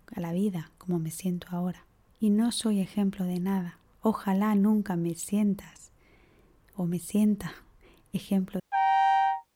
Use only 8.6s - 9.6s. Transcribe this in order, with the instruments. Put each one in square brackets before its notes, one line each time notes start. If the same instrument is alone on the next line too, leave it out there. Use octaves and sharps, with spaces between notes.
[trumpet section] G5 A#5